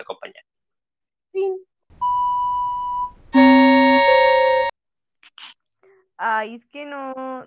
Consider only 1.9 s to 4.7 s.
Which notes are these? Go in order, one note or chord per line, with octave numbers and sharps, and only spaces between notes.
B5
C4 C#5 A#5
C5